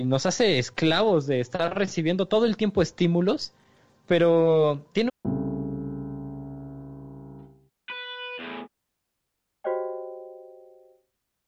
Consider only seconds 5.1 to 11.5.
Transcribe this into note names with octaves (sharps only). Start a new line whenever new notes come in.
C2 C#3 A3
B4
E2 A2
F#4 G4 C5 C#5 D#5 G5